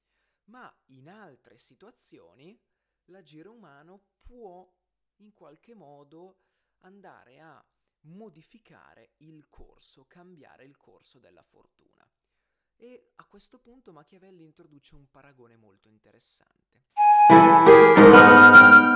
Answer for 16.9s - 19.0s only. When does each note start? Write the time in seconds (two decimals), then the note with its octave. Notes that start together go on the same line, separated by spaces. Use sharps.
16.97 G#5
17.30 E3 E4 A4
17.66 G4 G#4 A#4
17.96 G#2 D#4 A4
18.13 B3 D#4 F6
18.55 G5